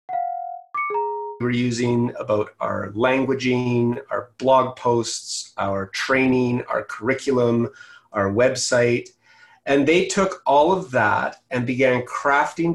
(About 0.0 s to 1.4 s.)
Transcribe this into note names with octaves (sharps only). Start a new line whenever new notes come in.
F5 F#5
D6 C#7
G#4 A#5